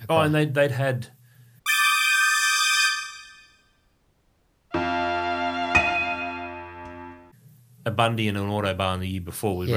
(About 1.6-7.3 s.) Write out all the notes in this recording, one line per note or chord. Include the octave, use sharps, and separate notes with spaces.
D6 D#6 G6 A6 D#7
F2 F5
D#7